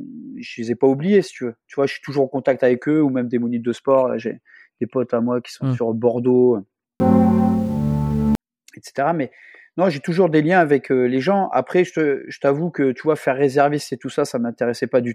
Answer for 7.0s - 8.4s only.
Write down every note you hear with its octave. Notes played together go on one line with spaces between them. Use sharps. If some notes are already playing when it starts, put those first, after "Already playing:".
Already playing: G2 F#3 A3 C4
D2 D3 A3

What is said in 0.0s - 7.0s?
je les ai pas oubliés, si tu veux. Tu vois, je suis toujours en contact avec eux ou même des monites de sport. J'ai des potes à moi qui sont mmh. sur Bordeaux,